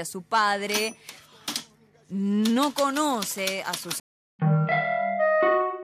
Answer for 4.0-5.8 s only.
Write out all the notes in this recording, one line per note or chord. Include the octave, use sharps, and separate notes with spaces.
D#3 G3
E5 F5
D#5
F#4